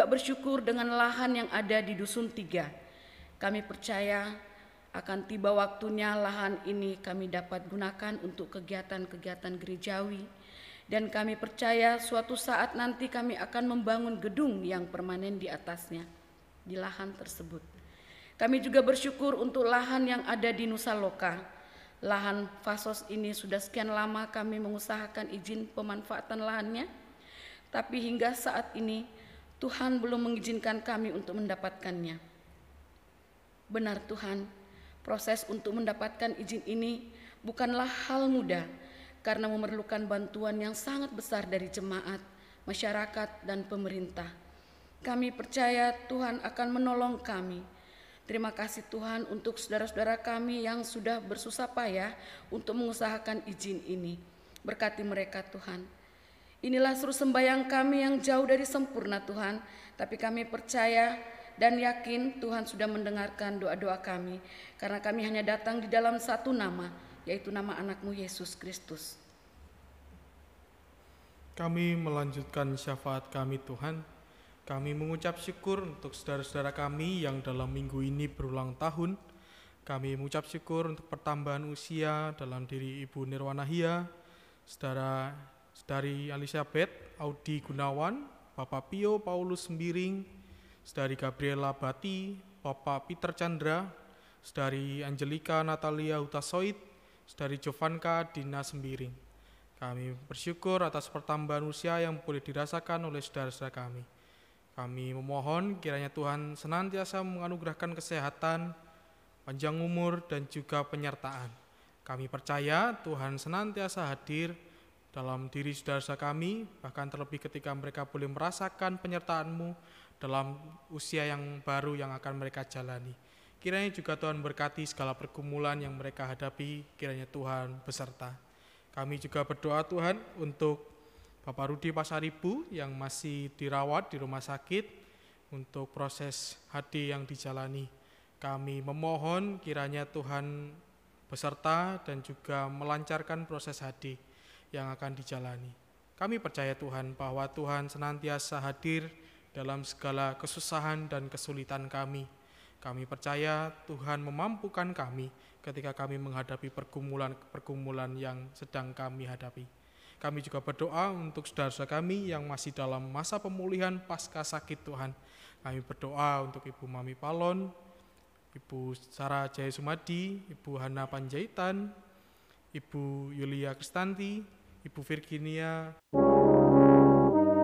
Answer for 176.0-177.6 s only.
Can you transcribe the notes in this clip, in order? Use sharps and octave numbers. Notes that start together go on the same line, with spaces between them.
C#2 C#3 G3 C#4
D#4
C#4
G2 D#4